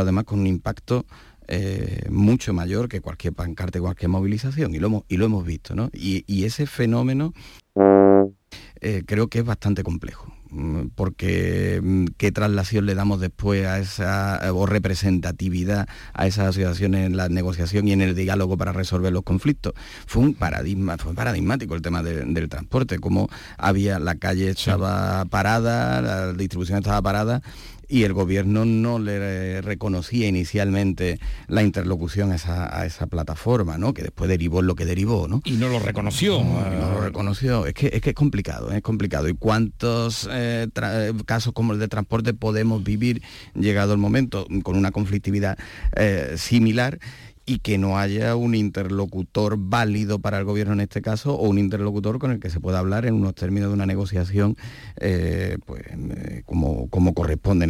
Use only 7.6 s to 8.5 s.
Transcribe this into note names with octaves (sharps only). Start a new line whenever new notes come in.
G2